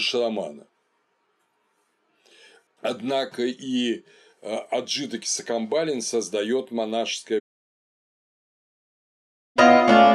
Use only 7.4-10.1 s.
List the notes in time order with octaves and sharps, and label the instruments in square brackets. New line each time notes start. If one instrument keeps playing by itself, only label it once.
[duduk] B3 [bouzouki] E4 F4 D#5 [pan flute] F5
[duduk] A3 [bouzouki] C#4 D4 F4